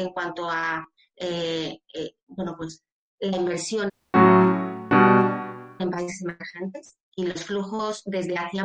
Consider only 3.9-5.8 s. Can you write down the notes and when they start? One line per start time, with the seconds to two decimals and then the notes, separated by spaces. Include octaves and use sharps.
4.14 A2 F#3 A3 C#4 F#4
4.91 B2 G3 D4 F#4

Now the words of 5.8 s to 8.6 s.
en países emergentes y los flujos desde hacía